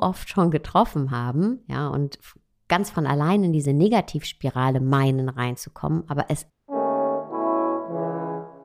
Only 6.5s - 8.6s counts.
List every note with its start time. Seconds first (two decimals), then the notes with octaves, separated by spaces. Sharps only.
6.69 D#2 D#3 A3 C#4
7.28 B2 A3 C#4 E4
7.88 C#2 C#3 E3